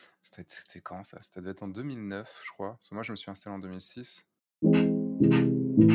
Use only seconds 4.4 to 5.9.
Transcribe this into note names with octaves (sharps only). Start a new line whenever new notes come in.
E3 G#3 C4
C3 E3 G#3
A2 E3